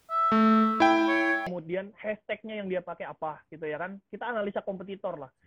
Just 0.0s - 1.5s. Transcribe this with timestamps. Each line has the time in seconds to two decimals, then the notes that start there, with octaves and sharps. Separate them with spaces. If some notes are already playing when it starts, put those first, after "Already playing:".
0.10 E5
0.32 A3
0.80 E4 G5
1.08 C#5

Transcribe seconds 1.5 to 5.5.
kemudian hashtagnya yang dia pakai apa gitu ya kan? Kita analisa kompetitor lah.